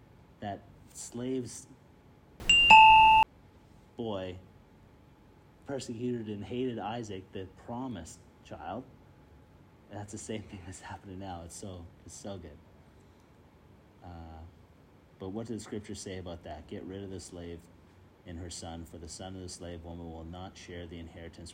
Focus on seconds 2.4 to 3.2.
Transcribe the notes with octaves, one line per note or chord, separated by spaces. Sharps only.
F7
A5 E7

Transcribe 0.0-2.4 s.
that slave's